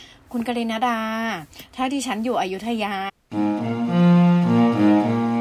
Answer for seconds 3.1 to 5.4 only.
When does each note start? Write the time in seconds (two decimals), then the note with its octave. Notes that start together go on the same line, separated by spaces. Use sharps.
3.32 G#2
3.61 A#2
3.90 F3
4.47 A#2
4.77 G#2
5.05 A#2